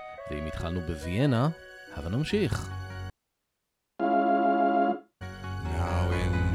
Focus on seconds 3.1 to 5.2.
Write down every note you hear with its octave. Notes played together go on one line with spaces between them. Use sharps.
G#3 C#4 E4 F4 F5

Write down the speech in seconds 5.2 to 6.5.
Now in